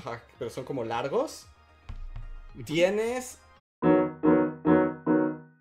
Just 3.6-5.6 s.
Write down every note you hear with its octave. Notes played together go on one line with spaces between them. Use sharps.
D#3 F#3 B3
D#3 F#3 B3
D#3 F#3 B3
D#3 F#3 B3